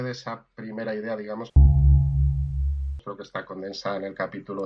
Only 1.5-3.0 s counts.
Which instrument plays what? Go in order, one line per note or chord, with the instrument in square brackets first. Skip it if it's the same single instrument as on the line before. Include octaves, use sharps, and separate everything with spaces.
[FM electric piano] C#2